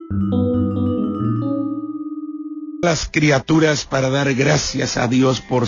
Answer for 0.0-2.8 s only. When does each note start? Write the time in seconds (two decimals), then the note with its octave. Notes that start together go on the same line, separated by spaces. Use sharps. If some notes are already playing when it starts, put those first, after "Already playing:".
Already playing: E4
0.11 G2
0.21 D#4
0.32 B3
0.54 G2 D#4
0.71 D4
0.76 B3
0.86 D#4
0.98 G#3
1.04 E4
1.15 D#4
1.20 A#2 D4
1.36 D#4
1.42 C#4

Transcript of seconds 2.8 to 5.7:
las criaturas para dar gracias a Dios por